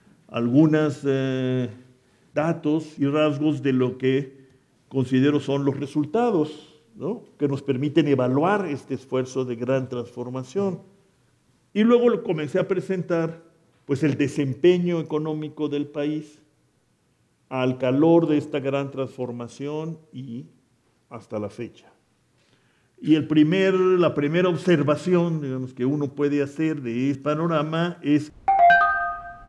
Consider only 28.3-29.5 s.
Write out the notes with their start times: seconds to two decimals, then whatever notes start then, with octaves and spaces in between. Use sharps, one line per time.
28.48 G5
28.59 F5
28.70 G6
28.81 D#6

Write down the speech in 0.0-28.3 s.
algunos eh, datos y rasgos de lo que considero son los resultados que nos permiten evaluar este esfuerzo de gran transformación. Y luego comencé a presentar pues, el desempeño económico del país al calor de esta gran transformación y hasta la fecha. Y el primer, la primera observación digamos, que uno puede hacer de este panorama es